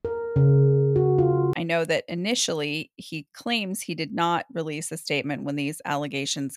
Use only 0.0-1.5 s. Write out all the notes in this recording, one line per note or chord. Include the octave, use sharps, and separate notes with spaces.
A#4
C#3
F#4
F4